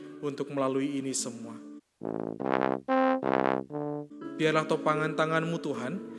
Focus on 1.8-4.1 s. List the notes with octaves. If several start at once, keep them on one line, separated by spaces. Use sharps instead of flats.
A1
C2
C4
C2
D3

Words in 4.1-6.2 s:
Biarlah topangan tanganmu Tuhan